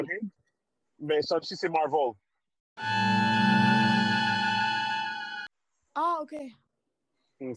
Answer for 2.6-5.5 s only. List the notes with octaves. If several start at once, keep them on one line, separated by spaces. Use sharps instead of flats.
A2 C3 G3 G#5 A5 F#6